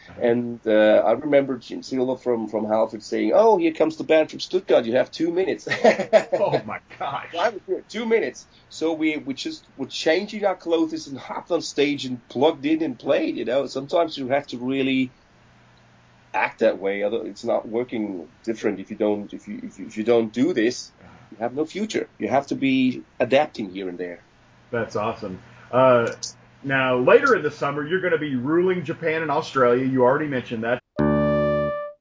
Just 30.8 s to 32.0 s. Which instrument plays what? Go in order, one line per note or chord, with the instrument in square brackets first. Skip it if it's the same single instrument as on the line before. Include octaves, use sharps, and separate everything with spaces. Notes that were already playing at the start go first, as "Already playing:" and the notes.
[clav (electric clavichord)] D2 [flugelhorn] D5